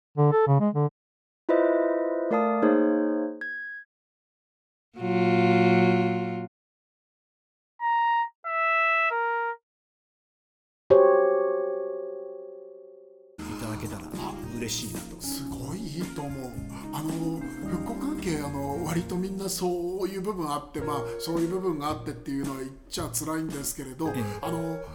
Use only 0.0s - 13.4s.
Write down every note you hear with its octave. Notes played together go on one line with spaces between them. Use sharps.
D3
A4
C#3
G#3
D3
E4 F4 B4 C5 D#5 E5
A3 A#4 D5 F5 A5 D#6
A#3 D#4 G#4 C5 C#5
G#6
A#2 F#3 F4
A#5
E5
A#4
F#4 G4 C5 C#5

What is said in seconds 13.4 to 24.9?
ただけたら嬉しいなと。すごいいいと思うあの復興関係あの割とみんなそういう部分あってまあそういう部分があってっていうのは言っちゃ辛いんですけれど、ええ、あの